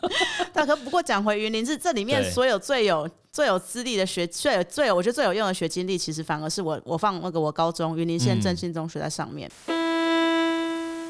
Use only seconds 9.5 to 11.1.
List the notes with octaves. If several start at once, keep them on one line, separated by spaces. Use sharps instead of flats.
E4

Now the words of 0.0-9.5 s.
大哥不过讲回云林，是这里面所有最有最有资历的学，最有最有我觉得最有用的学经历，其实反而是我我放那个我高中云林县嗯正信中学在上面。